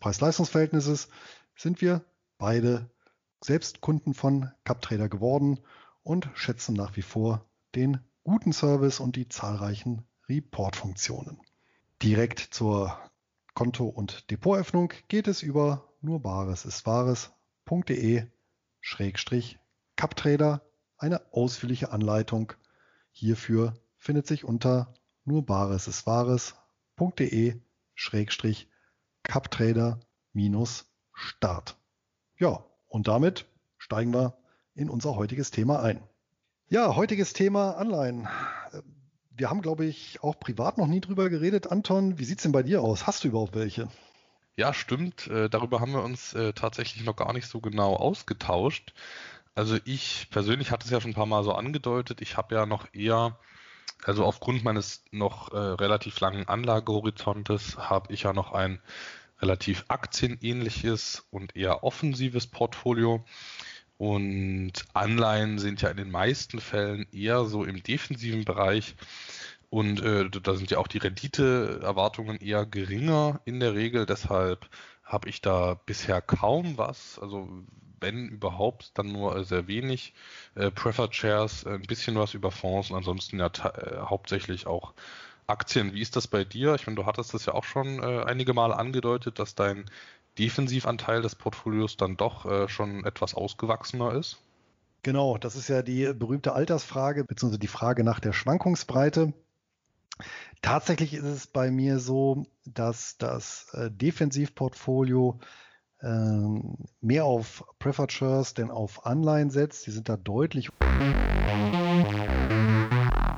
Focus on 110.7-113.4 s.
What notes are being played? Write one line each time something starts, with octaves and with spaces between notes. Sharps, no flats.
C2
C#3
F#1
G1
G#2
F3
G#2
C2
A2
A2
B2
E1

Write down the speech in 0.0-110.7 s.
Preis-Leistungs-Verhältnisses sind wir beide selbst Kunden von CupTrader geworden und schätzen nach wie vor den guten Service und die zahlreichen Report-Funktionen. Direkt zur Konto- und Depotöffnung geht es über nur Schrägstrich CupTrader. Eine ausführliche Anleitung hierfür findet sich unter nur Bares ist Wahres.de Schrägstrich CupTrader minus Start. Ja, und damit steigen wir in unser heutiges Thema ein. Ja, heutiges Thema Anleihen. Wir haben, glaube ich, auch privat noch nie drüber geredet. Anton, wie sieht's denn bei dir aus? Hast du überhaupt welche? Ja, stimmt. Äh, darüber haben wir uns äh, tatsächlich noch gar nicht so genau ausgetauscht. Also ich persönlich hatte es ja schon ein paar Mal so angedeutet. Ich habe ja noch eher, also aufgrund meines noch äh, relativ langen Anlagehorizontes, habe ich ja noch ein relativ aktienähnliches und eher offensives Portfolio. Und Anleihen sind ja in den meisten Fällen eher so im defensiven Bereich. Und äh, da sind ja auch die Renditeerwartungen eher geringer in der Regel. Deshalb habe ich da bisher kaum was. Also wenn überhaupt, dann nur sehr wenig. Äh, Preferred Shares, äh, ein bisschen was über Fonds und ansonsten ja äh, hauptsächlich auch Aktien. Wie ist das bei dir? Ich meine, du hattest das ja auch schon äh, einige Male angedeutet, dass dein Defensivanteil des Portfolios dann doch äh, schon etwas ausgewachsener ist. Genau, das ist ja die berühmte Altersfrage, beziehungsweise die Frage nach der Schwankungsbreite. Tatsächlich ist es bei mir so, dass das äh, Defensivportfolio äh, mehr auf Preferred Shares denn auf Anleihen setzt. Die sind da deutlich